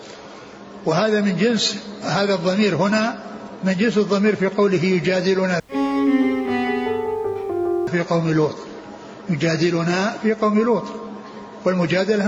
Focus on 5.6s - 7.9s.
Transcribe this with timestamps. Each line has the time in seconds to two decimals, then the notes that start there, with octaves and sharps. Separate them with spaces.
5.71 C#4 G#4
5.96 G#4
6.10 C4
6.22 G4
6.48 B3 G4
6.67 G#4
6.86 A4
7.05 G#4
7.24 G4
7.49 F4
7.65 G4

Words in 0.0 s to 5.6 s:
وهذا من جنس هذا الضمير هنا من جنس الضمير في قوله يجادلنا